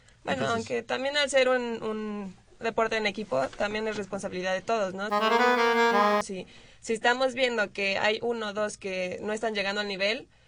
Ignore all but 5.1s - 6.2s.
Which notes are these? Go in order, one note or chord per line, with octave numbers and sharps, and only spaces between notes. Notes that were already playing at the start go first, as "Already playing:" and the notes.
G#3
A3
A#3
B3
A#3
A#3
G#3